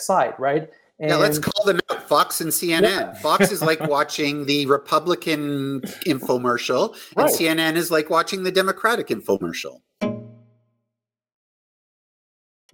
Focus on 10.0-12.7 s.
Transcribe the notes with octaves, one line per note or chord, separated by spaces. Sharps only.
A#2 G#3 A#3 D#4